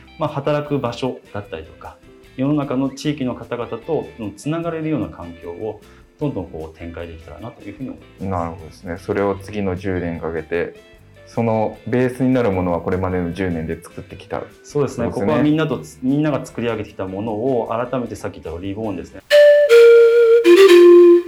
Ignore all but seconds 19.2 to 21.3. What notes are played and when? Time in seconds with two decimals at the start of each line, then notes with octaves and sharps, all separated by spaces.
19.31 D5
19.69 A#4
20.45 F4
20.56 G4
20.68 F4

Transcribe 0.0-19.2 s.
まあ、働く場所だったりとか世の中の地域の方々とつながれるような環境をどんどんこう展開できたらなというふうに思います。なるほどですね。それを次の10年かけて、そのベースになるものはこれまでの10年で作ってきた。そうですね。そうですねここはみんなとつみんなが作り上げてきたものを改めてさっき言ったリボーンですね。